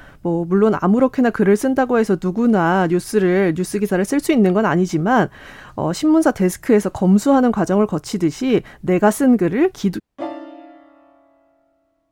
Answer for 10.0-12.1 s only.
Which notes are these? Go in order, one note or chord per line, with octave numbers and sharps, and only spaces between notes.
C#4 D#4 E4 D5 F5 A5